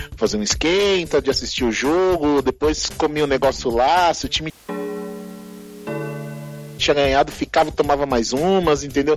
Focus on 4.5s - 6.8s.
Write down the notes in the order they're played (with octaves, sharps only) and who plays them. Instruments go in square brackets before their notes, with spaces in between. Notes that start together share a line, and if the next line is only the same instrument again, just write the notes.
[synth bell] F#3 A3 D4 G#4
D3 A3 E4 A4 D5